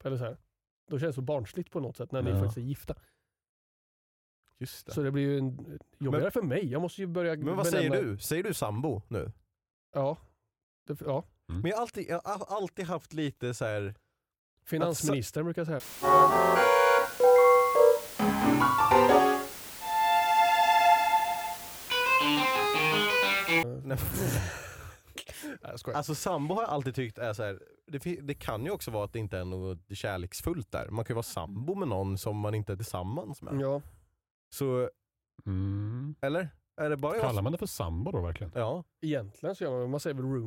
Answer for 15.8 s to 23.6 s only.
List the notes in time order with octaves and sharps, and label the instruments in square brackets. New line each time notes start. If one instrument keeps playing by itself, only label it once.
[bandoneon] D#2 C#3 C#4 F#4
F2 F#3 A3 G4
A#4 B4 C#5 F5 G5 F#6
[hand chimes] B4 G5
C#6 C7
A#4 B4 D5
[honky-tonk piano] C#2 G#2
A2 C3 D4
B5 C#6 F6
A5 D6
B3 G4 C5 G5 A5 A#5
C#4 F#4 G#4 C#5 D5
[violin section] F5 A5
[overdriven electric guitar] B4
C5
D3
C4
G#4
D#3
G#3
B4
G3
E3